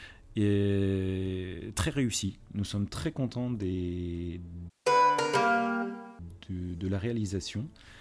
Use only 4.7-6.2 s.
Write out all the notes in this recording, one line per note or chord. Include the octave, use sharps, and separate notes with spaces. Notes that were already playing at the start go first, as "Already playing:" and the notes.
D3 B4
A#4
G3 A#3